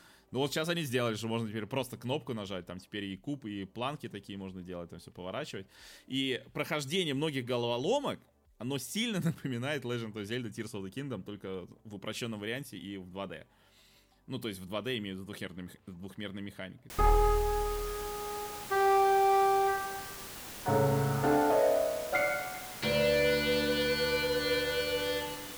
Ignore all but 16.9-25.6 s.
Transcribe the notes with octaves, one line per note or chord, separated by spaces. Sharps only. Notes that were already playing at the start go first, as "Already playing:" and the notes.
D#1 G#4
G4
C#2 A2 A4 C#5 F#5 A#5
C4 D4 A4 F5 F#5 A5
B4 C#5 D#5 E5
D5 F#5 F6 F#6 C7 C#7
D2 D4 B4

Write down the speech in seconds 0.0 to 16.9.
Ну вот сейчас они сделали, что можно теперь просто кнопку нажать, там теперь и куб, и планки такие можно делать, там все поворачивать. И прохождение многих головоломок, оно сильно напоминает Legend of Zelda Tears of the Kingdom, только в упрощенном варианте и в 2D. Ну, то есть в 2D имею в виду двухмерной, двухмерной механикой.